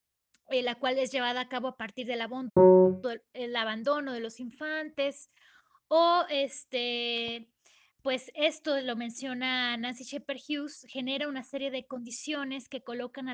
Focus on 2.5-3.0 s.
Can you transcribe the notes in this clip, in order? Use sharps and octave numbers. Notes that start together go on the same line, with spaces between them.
F#3